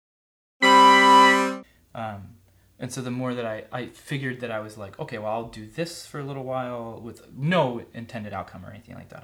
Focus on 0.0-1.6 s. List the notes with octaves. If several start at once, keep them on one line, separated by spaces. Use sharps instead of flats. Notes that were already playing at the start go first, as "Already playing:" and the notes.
G3 C4 B5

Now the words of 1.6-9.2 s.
Um, and so the more that I, I figured that I was like, okay, well, I'll do this for a little while with no intended outcome or anything like that.